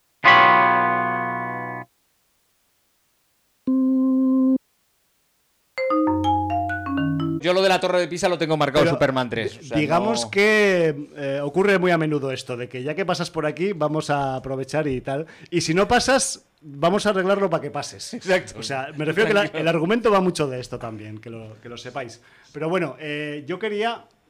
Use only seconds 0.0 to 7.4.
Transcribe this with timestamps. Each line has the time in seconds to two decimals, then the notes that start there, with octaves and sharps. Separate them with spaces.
0.24 B1 B3 F4 G4 C#5 B5
3.67 C4
5.78 C5
5.90 D#4
6.07 F#2
6.24 G#5
6.50 F5
6.69 F#6
6.86 C#4
6.98 D#3
7.20 E4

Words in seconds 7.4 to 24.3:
yo lo de la torre de Pisa lo tengo marcado en pero Superman 3. o sea, digamos no- que eh, ocurre muy a menudo esto, de que ya que pasas por aquí, vamos a aprovechar y tal. Y si no pasas, vamos a arreglarlo para que pases. Exacto. O sea, me refiero que la- el argumento va mucho de esto también, que lo, que lo sepáis. Pero bueno, eh, yo quería